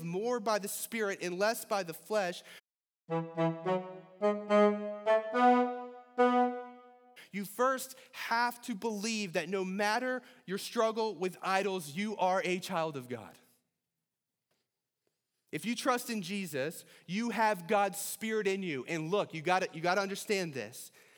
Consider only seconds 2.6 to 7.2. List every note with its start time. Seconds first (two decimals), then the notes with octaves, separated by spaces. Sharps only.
3.10 E3
3.38 E3
3.66 F#3
4.23 G#3
4.50 G#3
5.07 A3
5.35 B3
6.19 B3